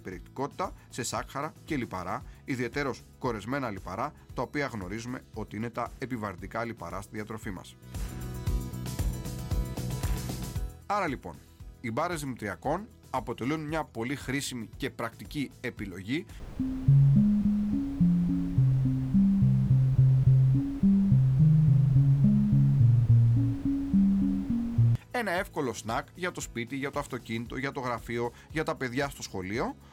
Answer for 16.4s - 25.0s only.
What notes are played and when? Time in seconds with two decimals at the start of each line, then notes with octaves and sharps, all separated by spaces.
16.60 C4
16.88 C#3
17.16 G#3
17.45 G#3
17.73 C#4
18.00 F3
18.29 C#4
18.57 C3
18.85 C4
19.14 G3
19.42 C3
19.70 C3
19.98 C3
20.26 C3
20.55 C#4
20.83 G3
21.11 C3
21.39 D#3
21.68 C3
21.95 C#3
22.24 G#3
22.52 C#3
22.80 A#2
23.09 A#2
23.36 C#4
23.65 C#4
23.93 G3
24.22 C#4
24.50 A#3
24.78 A#2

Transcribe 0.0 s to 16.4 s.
περιεκτικότητα σε σάκχαρα και λιπαρά, ιδιαίτερω κορεσμένα λιπαρά, τα οποία γνωρίζουμε ότι είναι τα επιβαρυντικά λιπαρά στη διατροφή μας. Άρα λοιπόν, οι μπάρες δημητριακών αποτελούν μια πολύ χρήσιμη και πρακτική επιλογή,